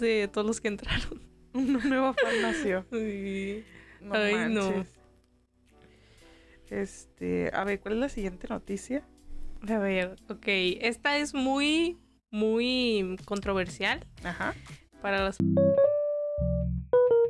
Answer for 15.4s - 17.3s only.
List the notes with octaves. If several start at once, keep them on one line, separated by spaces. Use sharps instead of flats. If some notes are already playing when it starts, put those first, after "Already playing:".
Already playing: G2 E3 G3 C4 E4
C#5
C#5
D5
C#2 C3 F3
B4
A#4